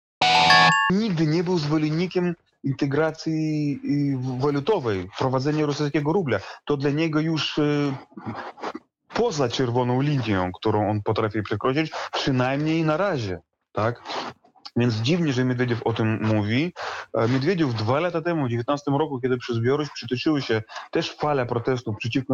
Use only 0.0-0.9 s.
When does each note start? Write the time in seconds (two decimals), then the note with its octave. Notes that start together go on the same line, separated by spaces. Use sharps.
0.22 E3 F#5
0.35 A5
0.50 C#6 G#6 A6
0.72 F7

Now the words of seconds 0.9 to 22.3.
nigdy nie był zwolennikiem integracji walutowej, wprowadzenia rosyjskiego rubla. To dla niego już poza czerwoną linią, którą on potrafi przekroczyć, przynajmniej na razie, tak? Więc dziwnie, że Miedwiediew o tym mówi. Miedwiediew dwa lata temu, w 2019 roku, kiedy przez Białoruś przytoczyły się też fale protestów przeciwko